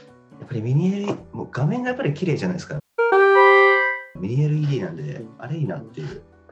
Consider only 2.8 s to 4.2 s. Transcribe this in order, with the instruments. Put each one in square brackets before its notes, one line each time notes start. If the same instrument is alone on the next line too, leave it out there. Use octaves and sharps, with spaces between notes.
[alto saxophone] A#4
G4
[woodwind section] C5 B5